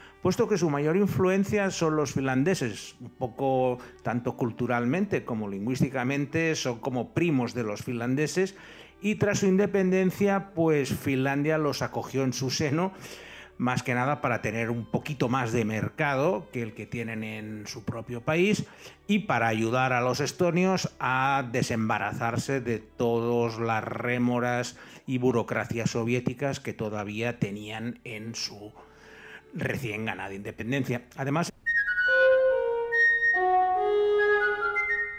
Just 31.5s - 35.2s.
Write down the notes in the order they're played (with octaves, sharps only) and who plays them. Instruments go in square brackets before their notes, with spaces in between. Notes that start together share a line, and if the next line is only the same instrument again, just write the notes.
[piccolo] A#6
G#6
F#6
F#6
[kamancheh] C5
A#4
[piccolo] A#6
[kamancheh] F#4
G#4
[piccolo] G#6
F#6
F6
C7
A#6